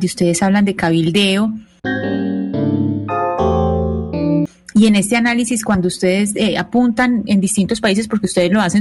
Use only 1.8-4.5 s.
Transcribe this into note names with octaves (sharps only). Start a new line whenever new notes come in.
G#2 C4 F#4 G6 G#6 A#6
G3 A#3 C#4
G#2 C#3 A3 A#3 D4 E4
F4 G#4 C5 F5 A5 D#6
E2 A3 F#4 G4 C5 C#5
E3 D4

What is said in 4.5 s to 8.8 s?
Y en este análisis, cuando ustedes eh, apuntan en distintos países, porque ustedes lo hacen